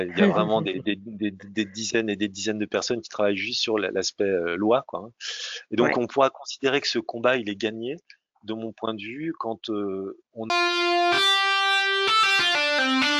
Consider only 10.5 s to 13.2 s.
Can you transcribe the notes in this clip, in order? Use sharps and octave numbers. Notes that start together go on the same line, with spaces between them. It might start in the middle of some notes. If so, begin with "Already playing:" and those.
Already playing: F4
G4
A4
G4
F4
D4
C4
D4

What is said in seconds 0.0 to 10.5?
il y a vraiment des, dizaines et des dizaines de personnes qui travaillent juste sur l'aspect loi. Quoi, hein. Et donc, on pourra considérer que ce combat, il est gagné de mon point de vue, quand on